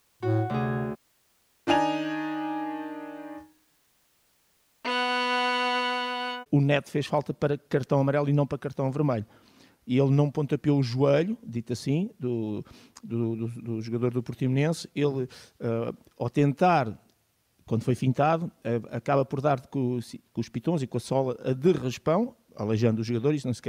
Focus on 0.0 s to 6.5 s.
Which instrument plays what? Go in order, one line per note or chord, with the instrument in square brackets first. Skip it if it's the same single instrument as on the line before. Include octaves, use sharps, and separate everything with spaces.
[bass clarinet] A2 [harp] F#4
[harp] D2 G#4 [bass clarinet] C3
[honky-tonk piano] D#3 D4 D#4 G#5 F7
[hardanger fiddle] B3 F#5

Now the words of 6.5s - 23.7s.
O Neto fez falta para cartão amarelo e não para cartão vermelho. E ele não pontapeou o joelho, dito assim, do, do, do, do jogador do Portimonense. Ele, uh, ao tentar quando foi fintado, uh, acaba por dar com, com, os pitons e com a sola de raspão, aleijando os jogadores, isso não sequer